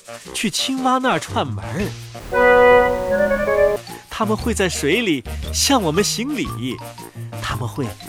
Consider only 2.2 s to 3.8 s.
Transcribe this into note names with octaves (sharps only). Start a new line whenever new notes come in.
F#3 B3 B4
F#3
G#3 C#5
D5
C#5
D5
G#3 C#5
D5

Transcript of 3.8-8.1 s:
他们会在水里向我们行礼，他们会